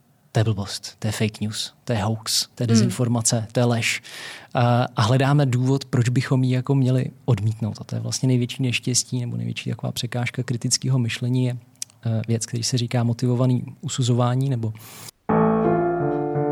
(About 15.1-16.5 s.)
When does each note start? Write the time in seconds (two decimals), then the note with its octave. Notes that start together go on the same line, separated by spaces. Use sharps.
15.29 A1 A3
15.65 A1 F4
16.00 D3
16.35 D3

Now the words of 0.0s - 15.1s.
to je blbost, to je fake news, to je hoax, to je hmm. dezinformace, hmm. to je lež. A hledáme důvod, proč bychom ji jako měli odmítnout. A to je vlastně největší neštěstí nebo největší taková překážka kritického myšlení je eh, věc, který se říká motivovaný usuzování nebo